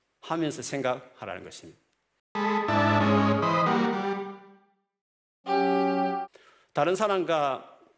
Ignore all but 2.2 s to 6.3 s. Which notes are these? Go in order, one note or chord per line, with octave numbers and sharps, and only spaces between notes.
G#3 A4 B5
G#2 D4 E4 A5
G#2 G#3 C#4
E3 C5 D#5 B5
G3 A#3 F#4
G3
F#3 C#4 G4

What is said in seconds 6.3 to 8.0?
다른 사람과